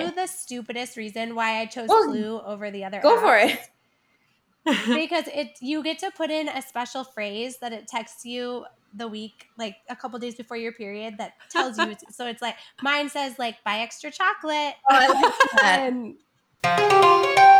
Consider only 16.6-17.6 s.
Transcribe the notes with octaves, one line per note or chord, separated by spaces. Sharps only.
F3
G#4
G4
F4
C#5
G5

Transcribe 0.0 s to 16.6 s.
you the stupidest reason why I chose well, Clue over the other? Go apps? for it. because it you get to put in a special phrase that it texts you the week like a couple days before your period that tells you so it's like mine says like buy extra chocolate. Oh, I like and